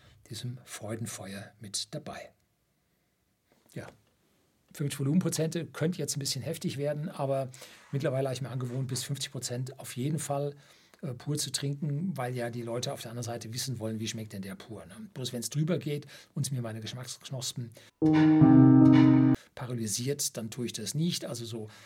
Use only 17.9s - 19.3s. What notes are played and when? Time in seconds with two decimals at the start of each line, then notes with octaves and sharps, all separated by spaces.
18.02 D#3
18.41 C3
18.81 D#4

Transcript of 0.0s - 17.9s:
diesem Freudenfeuer mit dabei. Ja, 50 Volumenprozente könnte jetzt ein bisschen heftig werden, aber mittlerweile habe ich mir angewohnt, bis 50 Prozent auf jeden Fall äh, pur zu trinken, weil ja die Leute auf der anderen Seite wissen wollen, wie schmeckt denn der pur. Ne? Bloß wenn es drüber geht und es mir meine Geschmacksknospen